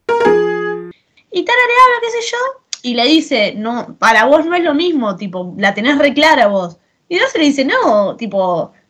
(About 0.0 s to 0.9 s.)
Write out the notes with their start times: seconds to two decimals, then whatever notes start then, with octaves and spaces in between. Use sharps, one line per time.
0.09 A#4
0.20 A#4
0.25 F3 G#4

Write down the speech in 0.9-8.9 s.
Y Tara le habla, qué sé yo, y le dice, no, para vos no es lo mismo, tipo, la tenés re clara vos. Y Darcy le dice, no, tipo,